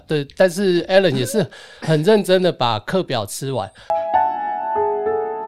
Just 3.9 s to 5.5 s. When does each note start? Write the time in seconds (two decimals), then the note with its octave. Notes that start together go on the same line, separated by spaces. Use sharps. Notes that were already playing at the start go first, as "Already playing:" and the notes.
Already playing: E5 G#5
4.14 F#5 A5
4.75 G#4
5.06 A4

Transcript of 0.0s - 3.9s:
对，但是 Alan 也是 很认真的把课表吃完。